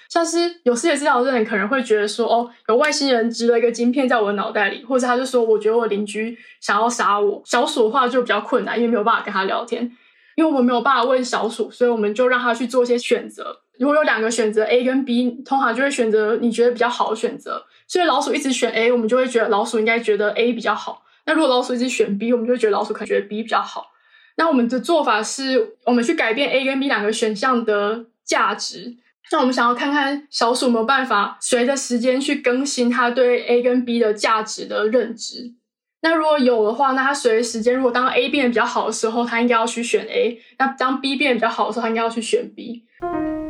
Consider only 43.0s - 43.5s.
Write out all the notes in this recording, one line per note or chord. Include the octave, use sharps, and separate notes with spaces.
F4
D#4